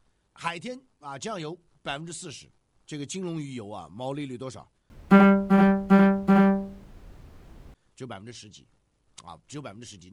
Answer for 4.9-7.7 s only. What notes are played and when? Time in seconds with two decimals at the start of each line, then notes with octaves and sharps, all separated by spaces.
5.11 G3
5.50 G3
5.90 G3
6.28 G3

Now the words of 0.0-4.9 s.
海天啊酱油百分之四十，这个金龙鱼油啊毛利率多少？